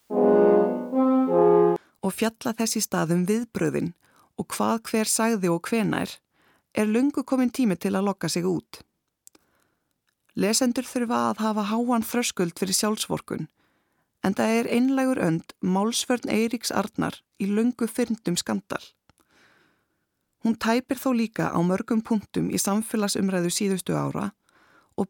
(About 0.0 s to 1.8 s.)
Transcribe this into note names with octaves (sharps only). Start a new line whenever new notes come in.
F3 F#3 G#3 B3 D4 F4
C4
F3 G#4